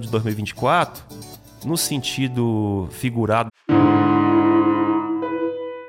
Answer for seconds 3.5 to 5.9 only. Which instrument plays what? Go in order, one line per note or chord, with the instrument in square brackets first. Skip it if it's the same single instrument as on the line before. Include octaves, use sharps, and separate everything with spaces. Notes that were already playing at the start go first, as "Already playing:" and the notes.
[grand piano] G#2 D3 [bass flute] E4
[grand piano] B4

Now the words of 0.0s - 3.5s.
de 2024, no sentido figurado